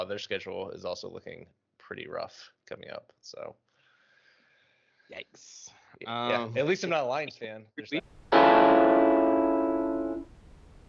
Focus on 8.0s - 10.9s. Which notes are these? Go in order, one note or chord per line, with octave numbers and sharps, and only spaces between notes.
C#4 D4 E4 F4 G#4 A4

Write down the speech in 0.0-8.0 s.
Their schedule is also looking pretty rough coming up. So Yikes. yeah, Um, at least I'm not a Lions fan. There's Week?